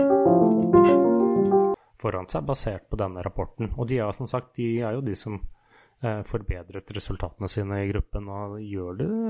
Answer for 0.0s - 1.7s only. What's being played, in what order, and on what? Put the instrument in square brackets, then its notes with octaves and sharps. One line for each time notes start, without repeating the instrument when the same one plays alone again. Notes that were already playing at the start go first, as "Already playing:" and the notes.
Already playing: [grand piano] C#4
G4
[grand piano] F3 [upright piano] E4
[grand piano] A3
F3
[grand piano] G3 [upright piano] F4
[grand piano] C#4
A#3
G4
G3
G4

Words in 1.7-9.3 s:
foran seg, basert på denne rapporten. Og de er, som sagt, de er jo de som eh, forbedret resultatene sine i gruppen, og gjør det